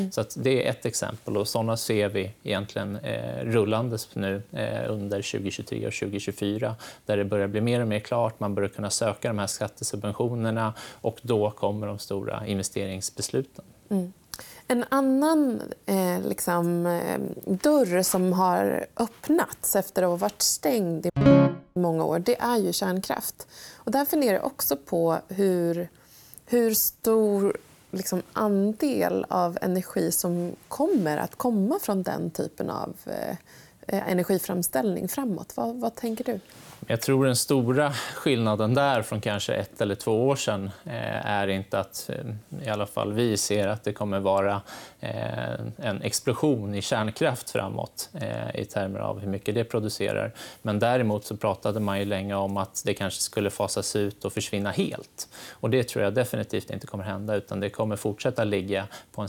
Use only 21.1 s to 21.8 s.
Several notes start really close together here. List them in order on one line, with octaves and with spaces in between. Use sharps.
C#3 G#3 C#4 F3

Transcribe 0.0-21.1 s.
Mm. Så det är ett exempel och sådana ser vi egentligen eh, rullandes nu eh, under 2023 och 2024 där det börjar bli mer och mer klart. Man börjar kunna söka de här skattesubventionerna och då kommer de stora investeringsbesluten. Mm. En annan eh, liksom, eh, dörr som har öppnats efter att ha varit stängd i